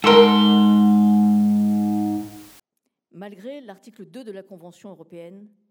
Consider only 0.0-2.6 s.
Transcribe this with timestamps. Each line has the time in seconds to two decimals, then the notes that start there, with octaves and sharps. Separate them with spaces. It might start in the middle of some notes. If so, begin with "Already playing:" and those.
0.04 G#2 A4 A#4 C6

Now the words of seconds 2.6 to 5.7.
malgré l'article 2 de la Convention européenne